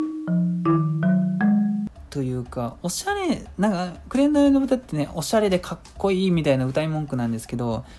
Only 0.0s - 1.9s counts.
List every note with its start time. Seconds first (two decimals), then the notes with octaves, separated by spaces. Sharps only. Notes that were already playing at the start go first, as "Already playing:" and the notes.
Already playing: D#4
0.28 F3
0.65 D#3 E4
1.03 F#3
1.41 G#3